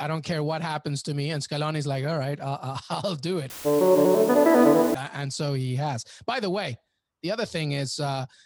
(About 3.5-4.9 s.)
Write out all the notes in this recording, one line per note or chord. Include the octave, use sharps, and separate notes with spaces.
D3
F#3
D3
F#3
A3
B3
D4
E4
B3
D3
E3